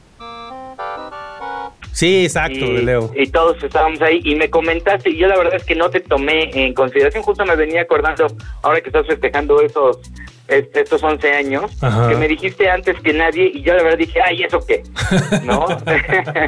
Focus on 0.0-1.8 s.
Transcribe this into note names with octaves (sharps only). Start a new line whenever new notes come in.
A#3 D6 E6
C4
G4 A4 B4 D5 F5 G5
C4 D#4 G4 B4 E6
G4 D5 A5 C#6 F6 F#6
C#4 A#4 B4 F#5 C#6